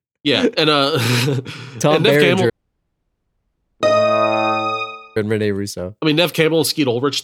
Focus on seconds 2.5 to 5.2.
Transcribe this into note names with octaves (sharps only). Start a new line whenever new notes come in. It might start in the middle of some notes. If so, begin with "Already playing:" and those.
A2 D#5 D#6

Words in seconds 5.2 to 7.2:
and Rene Russo. I mean, Neve Campbell and Skeet Ulrich.